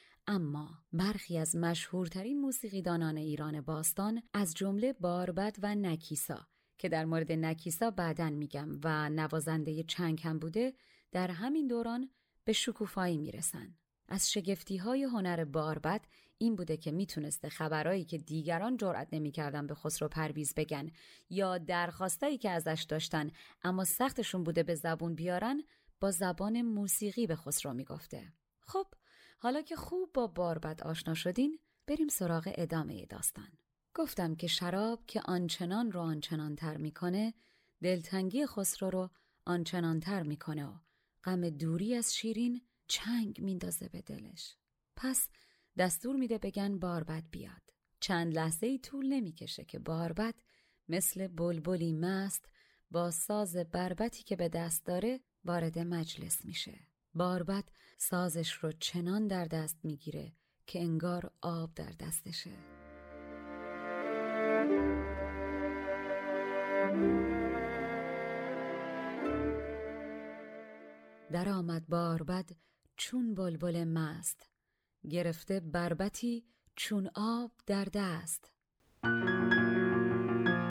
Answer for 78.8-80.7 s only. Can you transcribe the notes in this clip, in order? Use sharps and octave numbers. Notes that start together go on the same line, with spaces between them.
A#2 F#6
F#3
G#6
A#2
G#6
A#2
F#3
A#2
A#2
A#2
F3 G#6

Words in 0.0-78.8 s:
اما برخی از مشهورترین موسیقیدانان ایران باستان از جمله باربد و نکیسا که در مورد نکیسا بعدا میگم و نوازنده چنگ هم بوده در همین دوران به شکوفایی می‌رسن. از شگفتی های هنر باربد این بوده که می‌تونسته خبرایی که دیگران جرأت نمی‌کردن به خسرو پرویز بگن یا درخواستایی که ازش داشتن اما سختشون بوده به زبون بیارن با زبان موسیقی به خسرو می‌گفته. خب حالا که خوب با باربد آشنا شدین بریم سراغ ادامه داستان. گفتم که شراب که آنچنان رو آنچنان تر می‌کنه دلتنگی خسرو رو آنچنان تر می‌کنه و غم دوری از شیرین چنگ میندازه به دلش. پس دستور میده بگن باربد بیاد. چند لحظه ای طول نمی‌کشه که باربد مثل بلبلی مست با ساز بربتی که به دست داره وارد مجلس میشه. باربد سازش رو چنان در دست می‌گیره که انگار آب در دستشه. در آمد باربد چون بلبل مست گرفته بربتی چون آب در دست